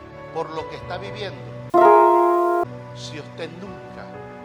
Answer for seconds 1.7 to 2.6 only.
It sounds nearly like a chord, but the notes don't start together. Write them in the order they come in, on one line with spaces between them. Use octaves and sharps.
F4 E5 A#4 G#4